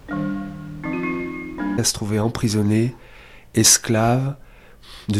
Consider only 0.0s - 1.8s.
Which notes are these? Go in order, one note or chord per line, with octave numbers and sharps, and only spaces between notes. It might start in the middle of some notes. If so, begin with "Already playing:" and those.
D#3 G3 D4
F3 C4 D#4
F4
D#4
G3 A#3 D4